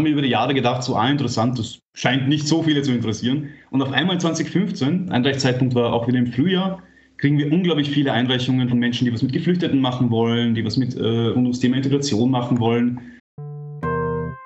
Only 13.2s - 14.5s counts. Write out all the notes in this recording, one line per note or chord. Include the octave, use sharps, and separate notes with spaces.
D3
E2 C3 A#4 C5